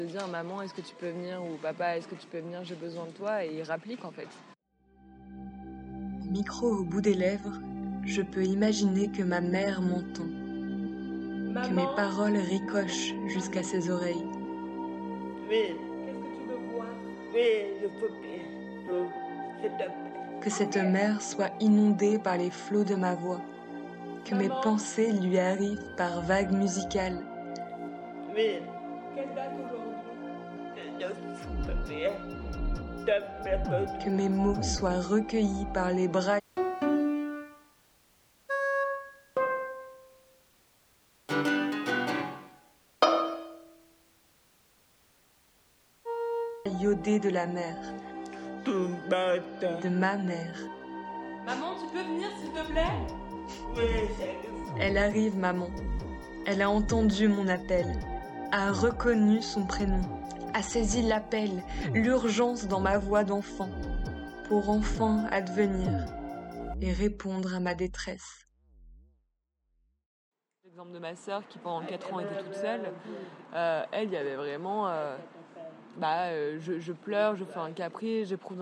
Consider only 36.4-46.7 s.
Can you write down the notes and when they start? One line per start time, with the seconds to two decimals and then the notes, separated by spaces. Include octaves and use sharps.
36.57 F#4
36.82 D4
38.50 C#5
39.37 C5
41.29 D3 E3 G3 D4 B4
41.45 G3 B3 D4
41.72 G#3
41.86 B2 G3 B3 F4 G4
42.07 F#2 A2 C#3 G3 C#4 D4
43.02 E4 D5 D#5
46.05 A#4